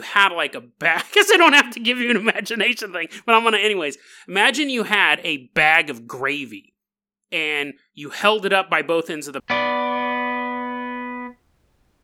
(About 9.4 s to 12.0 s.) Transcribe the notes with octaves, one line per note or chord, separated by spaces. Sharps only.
B3 D5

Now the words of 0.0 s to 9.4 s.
had like a bag. I guess I don't have to give you an imagination thing, but I'm gonna anyways. Imagine you had a bag of gravy and you held it up by both ends of the